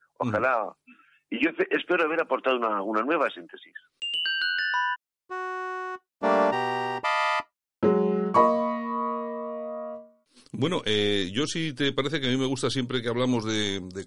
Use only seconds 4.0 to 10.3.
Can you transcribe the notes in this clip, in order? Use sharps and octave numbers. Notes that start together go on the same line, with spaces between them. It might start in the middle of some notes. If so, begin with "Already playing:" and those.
F7
F#7
G6
F#6
A6
B5
F#4
G3 A3 A#3 D4
B2 G4 A#5
D#5 F5 A5 B5 D6
F#3 G#3
A#3 D#5 B5 C#6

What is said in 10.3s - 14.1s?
Bueno, eh, yo sí te parece que a mí me gusta siempre que hablamos de,